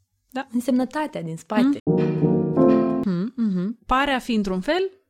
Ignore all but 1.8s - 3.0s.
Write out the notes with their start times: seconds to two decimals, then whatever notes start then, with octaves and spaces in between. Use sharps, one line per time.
1.87 D#3 F#3 A#3
2.22 D#3 F#3 A#3
2.56 A3 C4 F4